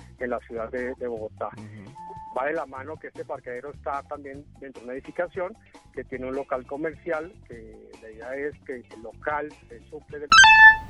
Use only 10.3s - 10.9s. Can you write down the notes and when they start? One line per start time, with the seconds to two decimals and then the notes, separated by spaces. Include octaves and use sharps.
10.32 E6
10.38 G6
10.44 A5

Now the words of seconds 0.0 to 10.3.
la ciudad de, Bogotá. Va de la mano que este parqueadero está también dentro de una edificación que tiene un local comercial, que la idea es que el local se suple del